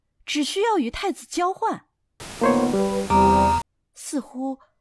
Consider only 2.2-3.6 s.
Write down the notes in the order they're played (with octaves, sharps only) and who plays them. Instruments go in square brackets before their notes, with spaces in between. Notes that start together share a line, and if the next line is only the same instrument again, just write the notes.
[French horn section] A#2 D#3 B3 [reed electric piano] A#3 C5 C#5
[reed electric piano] G3 [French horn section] B4
[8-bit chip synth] E2 [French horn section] C3 E3 G3 [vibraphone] A#5 [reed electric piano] D6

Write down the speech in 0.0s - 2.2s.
只需要与太子交换，